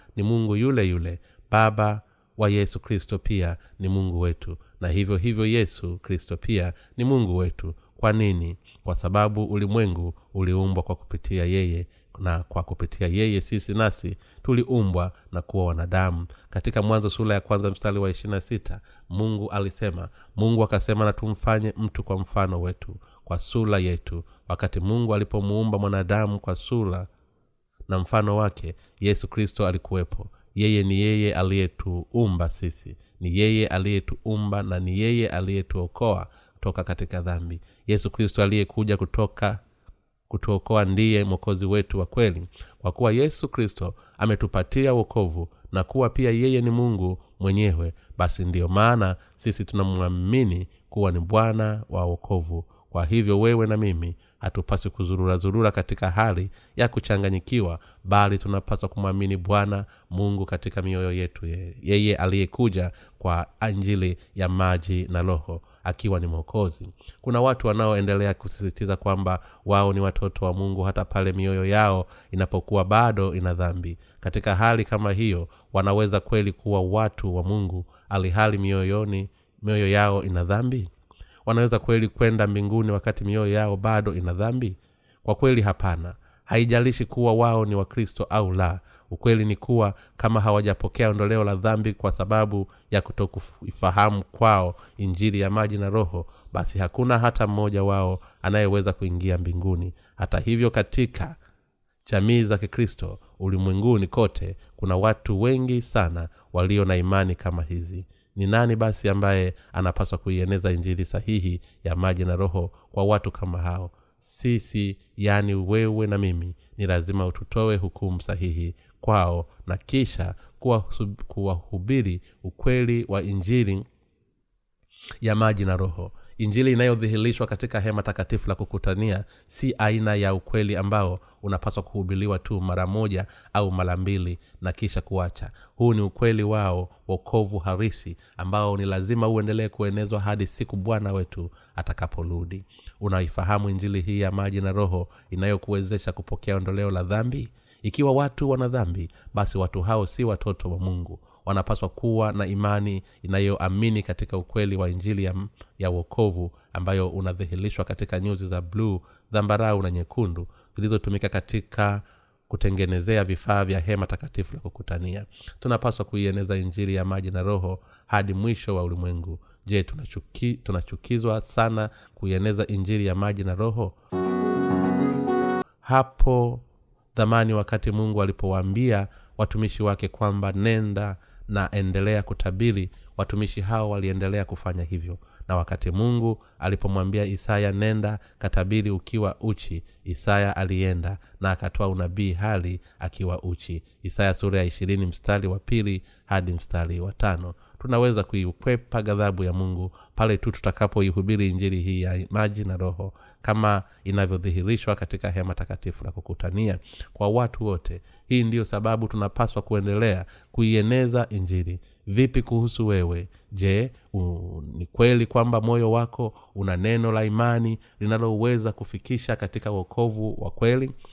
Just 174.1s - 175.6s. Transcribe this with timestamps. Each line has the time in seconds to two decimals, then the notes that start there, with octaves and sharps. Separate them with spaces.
174.12 F#2 F#4
174.26 B3
174.41 G#3
174.55 C#3
174.70 F#2
174.84 B3
174.98 C#3 G#4
175.13 C#3
175.27 B3 F#4
175.41 F#3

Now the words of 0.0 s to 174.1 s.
ni mungu yule yule baba wa yesu kristo pia ni mungu wetu. Na hivyo hivyo yesu kristo pia ni mungu wetu. Kwa nini? Kwa sababu ulimwengu uliumbwa kwa kupitia yeye na kwa kupitia yeye sisi nasi tuliumbwa na kuwa wanadamu. Katika mwanzo sura ya kwanza mstari wa ishirina sita mungu alisema mungu akasema na tumfanye mtu kwa mfano wetu kwa sura yetu. Wakati mungu alipomuumba mwanadamu kwa sura na mfano wake yesu kristo alikuwepo yeye ni yeye aliyetuumba sisi. Ni yeye aliyetuumba na ni yeye aliyetuokoa toka katika dhambi. Yesu kristo aliyekuja kutoka kutuokoa ndiye mwokozi wetu wa kweli. Kwa kuwa yesu kristo ametupatia wokovu na kuwa pia yeye ni mungu mwenyewe basi ndiyo maana sisi tunamwamini kuwa ni bwana wa wokovu. Kwa hivyo wewe na mimi hatupaswi kuzururazurura katika hali ya kuchanganyikiwa bali tunapaswa kumwamini bwana mungu katika mioyo yetu yeye, aliyekuja kwa anjili ya maji na roho akiwa ni mwokozi. Kuna watu wanaoendelea kusisitiza kwamba wao ni watoto wa mungu hata pale mioyo yao inapokuwa bado ina dhambi. Katika hali kama hiyo wanaweza kweli kuwa watu wa mungu alihali mioyoni mioyo yao ina dhambi wanaweza kweli kwenda mbinguni wakati mioyo yao bado ina dhambi? Kwa kweli hapana. Haijalishi kuwa wao ni wakristo au la. Ukweli ni kuwa kama hawajapokea ondoleo la dhambi kwa sababu ya kutokuifahamu kwao injili ya maji na roho basi hakuna hata mmoja wao anayeweza kuingia mbinguni. Hata hivyo katika jamii za kikristo ulimwenguni kote kuna watu wengi sana walio na imani kama hizi ni nani basi ambaye anapaswa kuieneza injili sahihi ya maji na roho kwa watu kama hao? Sisi yaani wewe na mimi ni lazima ututoe hukumu sahihi kwao na kisha kuwahubiri ukweli wa injili ya maji na roho injili inayodhihirishwa katika hema takatifu la kukutania si aina ya ukweli ambao unapaswa kuhubiliwa tu mara moja au mara mbili na kisha kuacha. Huu ni ukweli wao wokovu harisi ambao ni lazima uendelee kuenezwa hadi siku bwana wetu atakaporudi unaifahamu injili hii ya maji na roho inayokuwezesha kupokea ondoleo la dhambi? Ikiwa watu wana dhambi basi watu hao si watoto wa mungu wanapaswa kuwa na imani inayoamini katika ukweli wa injili ya, ya wokovu ambayo unadhihirishwa katika nyuzi za bluu dhambarau na nyekundu zilizotumika katika kutengenezea vifaa vya hema takatifu la kukutania. Tunapaswa kuieneza injili ya maji na roho hadi mwisho wa ulimwengu. Je tunachuki, tunachukizwa sana kuieneza injili ya maji na roho?